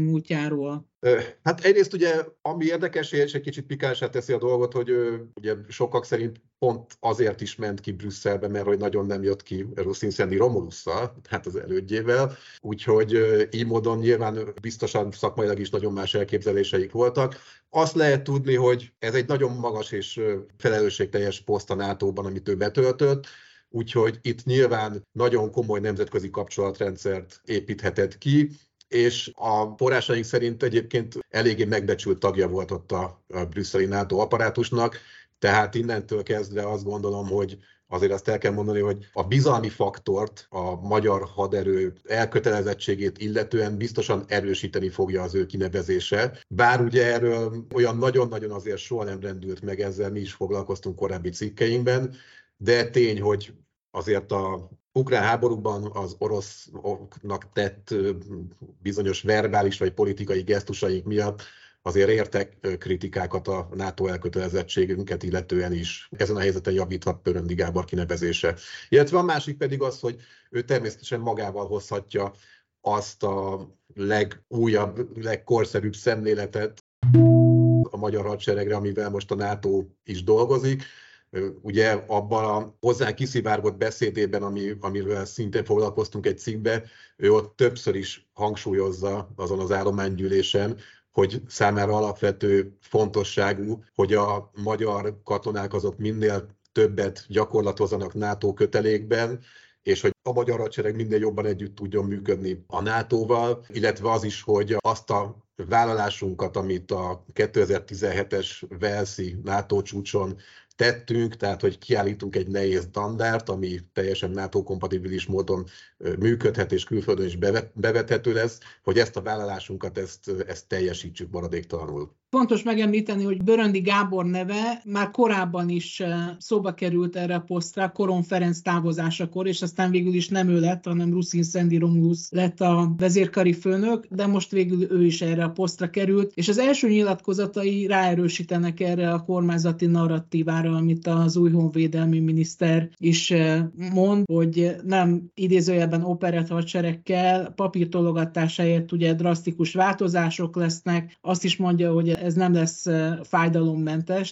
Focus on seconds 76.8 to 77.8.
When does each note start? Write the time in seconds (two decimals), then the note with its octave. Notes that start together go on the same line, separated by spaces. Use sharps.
77.03 B2
77.14 E4
77.26 B3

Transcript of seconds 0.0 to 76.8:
múltjáról? Hát egyrészt ugye, ami érdekes, és egy kicsit pikánsát teszi a dolgot, hogy ugye sokak szerint pont azért is ment ki Brüsszelbe, mert hogy nagyon nem jött ki Ruszin Romulusszal, hát az elődjével, úgyhogy így módon nyilván biztosan szakmailag is nagyon más elképzeléseik voltak. Azt lehet tudni, hogy ez egy nagyon magas és felelősségteljes poszt a NATO-ban, amit ő betöltött, Úgyhogy itt nyilván nagyon komoly nemzetközi kapcsolatrendszert építhetett ki, és a forrásaink szerint egyébként eléggé megbecsült tagja volt ott a, a brüsszeli NATO apparátusnak, tehát innentől kezdve azt gondolom, hogy azért azt el kell mondani, hogy a bizalmi faktort, a magyar haderő elkötelezettségét illetően biztosan erősíteni fogja az ő kinevezése. Bár ugye erről olyan nagyon-nagyon azért soha nem rendült meg ezzel, mi is foglalkoztunk korábbi cikkeinkben, de tény, hogy azért a ukrán háborúban az oroszoknak tett bizonyos verbális vagy politikai gesztusaik miatt azért értek kritikákat a NATO elkötelezettségünket illetően is. Ezen a helyzeten javíthat Pöröndi Gábor kinevezése. Illetve a másik pedig az, hogy ő természetesen magával hozhatja azt a legújabb, legkorszerűbb szemléletet